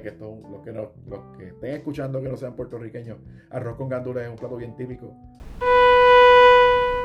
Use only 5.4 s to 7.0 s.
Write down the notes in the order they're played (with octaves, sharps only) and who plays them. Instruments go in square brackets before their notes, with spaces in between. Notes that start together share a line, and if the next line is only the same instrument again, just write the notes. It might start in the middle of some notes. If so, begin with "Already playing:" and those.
[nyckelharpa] B4